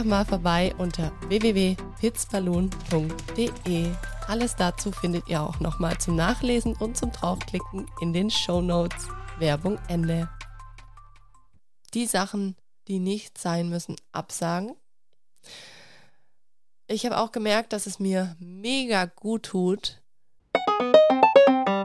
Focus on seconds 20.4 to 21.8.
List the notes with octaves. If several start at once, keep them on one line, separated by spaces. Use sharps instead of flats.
F#5
G#4
B3
D#5
C4
A5
C#5
C4
G3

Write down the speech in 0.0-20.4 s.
mal vorbei unter www.pitzballoon.de. Alles dazu findet ihr auch nochmal zum Nachlesen und zum Draufklicken in den Show Notes. Werbung Ende. Die Sachen, die nicht sein müssen, absagen. Ich habe auch gemerkt, dass es mir mega gut tut,